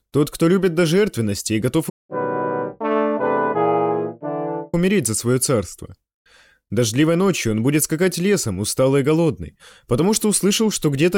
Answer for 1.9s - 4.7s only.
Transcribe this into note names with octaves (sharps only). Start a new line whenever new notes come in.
A1 B2 D#3 F#3 G3 B4
A3 D4
E2 C3 A3 D4 B4
A#2 E3 G#4
D3 E3 D4